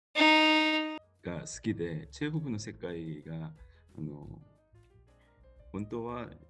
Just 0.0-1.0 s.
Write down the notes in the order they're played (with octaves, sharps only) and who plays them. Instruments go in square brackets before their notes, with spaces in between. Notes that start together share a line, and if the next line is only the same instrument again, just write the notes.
[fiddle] D#4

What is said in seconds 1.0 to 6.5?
が好きで、チェホフの世界が、あの、本当は